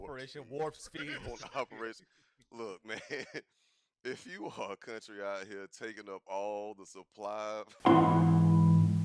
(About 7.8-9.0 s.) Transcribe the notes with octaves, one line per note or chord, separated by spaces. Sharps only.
G#2 E3 B3 E4 F#5 C6